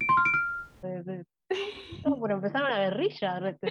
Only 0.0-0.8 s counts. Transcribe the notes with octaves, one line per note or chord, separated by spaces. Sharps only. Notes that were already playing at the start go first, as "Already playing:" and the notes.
D7
C6
F6
D7
F6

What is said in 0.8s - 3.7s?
De, por empezar una guerrilla.